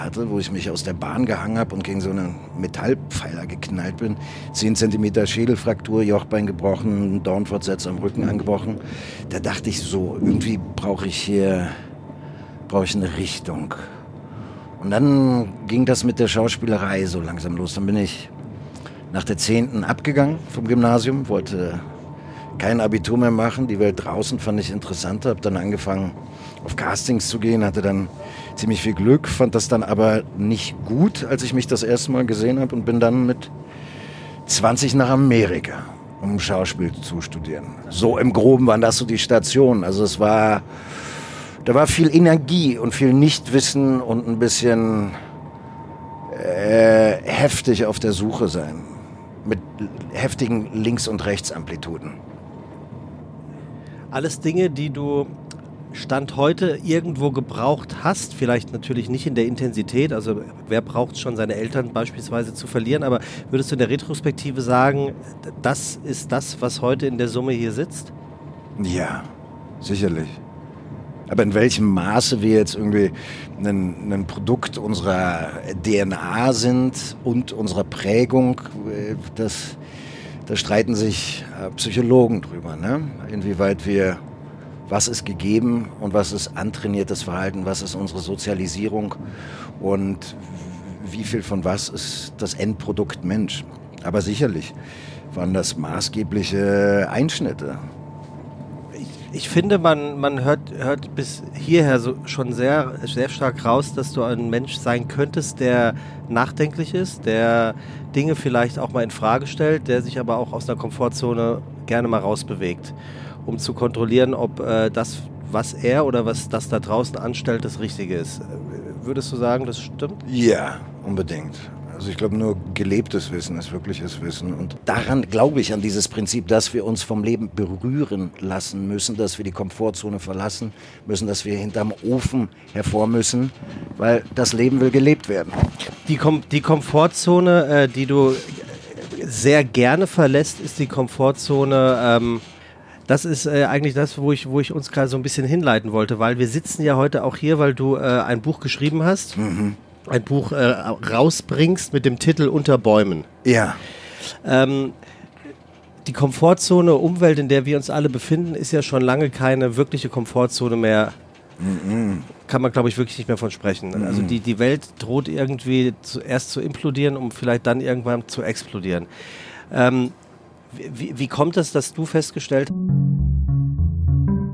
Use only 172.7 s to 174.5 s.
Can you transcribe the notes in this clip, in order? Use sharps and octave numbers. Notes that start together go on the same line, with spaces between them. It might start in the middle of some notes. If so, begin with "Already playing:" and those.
Already playing: F#3
C#3
C#2
C#3
E2
C#3
G3